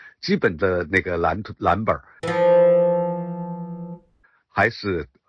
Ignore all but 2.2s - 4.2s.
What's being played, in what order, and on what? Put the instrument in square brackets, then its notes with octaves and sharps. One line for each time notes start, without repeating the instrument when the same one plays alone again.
[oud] E3 F3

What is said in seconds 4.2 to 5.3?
还是